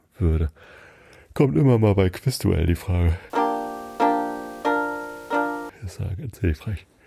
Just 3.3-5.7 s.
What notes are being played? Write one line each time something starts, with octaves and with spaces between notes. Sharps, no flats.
F3 A#3 D4 G4
F3 A#3 D4 G4
F3 D4 A#4
F3 D4 A#4